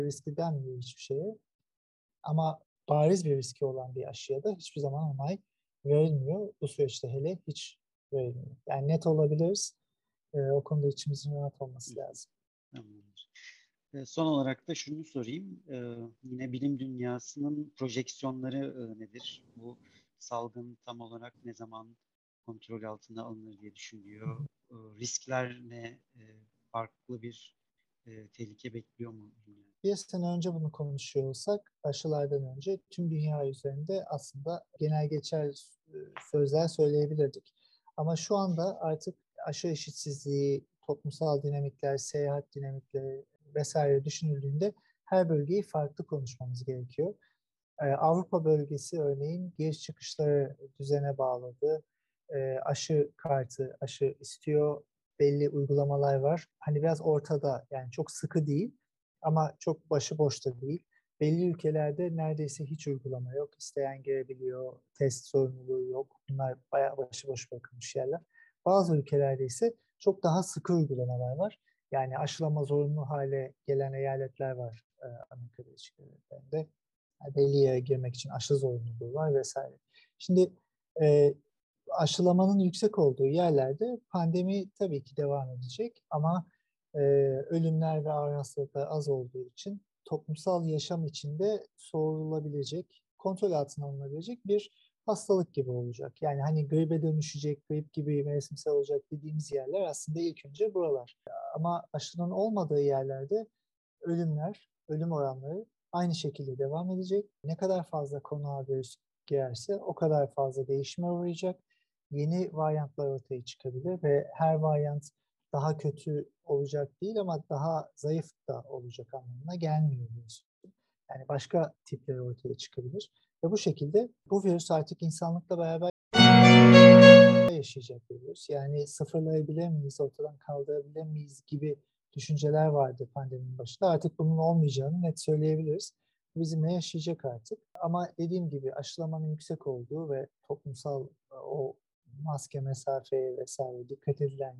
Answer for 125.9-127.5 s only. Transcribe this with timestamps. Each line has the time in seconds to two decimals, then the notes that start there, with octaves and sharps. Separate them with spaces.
126.15 B2 F#3 A#3 F#5
126.43 D5
126.72 C#5
127.01 C#5